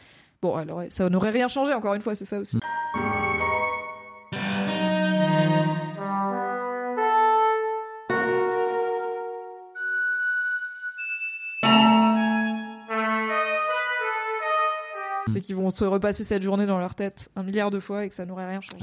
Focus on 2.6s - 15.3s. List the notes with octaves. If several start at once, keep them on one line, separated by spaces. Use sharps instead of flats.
A#5 G6
E1 G#2 G4 C#6
B4 D#5 A#5
G3 B3
F#3 D#4
D#3 F3
G3
B3
A4
F#4 A#4
F#6
E7
A3 A#5
G#5
A3
D#5
B4
A4
D#5
G4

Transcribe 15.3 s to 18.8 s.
c'est qu'ils vont se repasser cette journée dans leur tête un milliard de fois et que ça n'aurait rien changé.